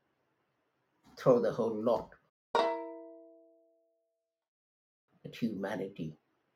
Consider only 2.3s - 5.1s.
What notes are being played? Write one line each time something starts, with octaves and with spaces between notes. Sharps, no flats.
E4 A#4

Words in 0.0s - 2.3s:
throw the whole lot